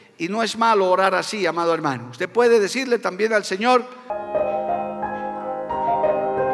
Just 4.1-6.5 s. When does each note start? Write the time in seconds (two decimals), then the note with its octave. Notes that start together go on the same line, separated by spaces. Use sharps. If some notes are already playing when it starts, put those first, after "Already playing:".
Already playing: G#3 F4 D#5 G#5
4.35 G#2 D#3 C4 D#5
4.68 G#2 D#3 C4 F5
5.02 G#2 D#3 C4 G#5
5.35 G#2 D#3 C4
5.69 C3 D#3 C4 A#5
5.87 F5
6.03 C3 D#3 C4 D#5
6.37 C3 D#3 C4 C5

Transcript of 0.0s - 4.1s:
Y no es malo orar así, amado hermano. Usted puede decirle también al Señor,